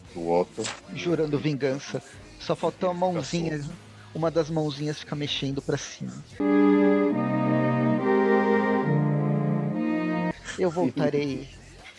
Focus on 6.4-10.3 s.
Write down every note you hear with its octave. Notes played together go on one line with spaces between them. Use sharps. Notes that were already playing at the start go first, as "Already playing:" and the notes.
Already playing: G3 D4 G#4
C3 G3 A#3 D#4
G#3 C4 G4 A#4
D3 F3 G#3
F3 A#3 D#4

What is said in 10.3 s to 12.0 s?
Eu voltarei.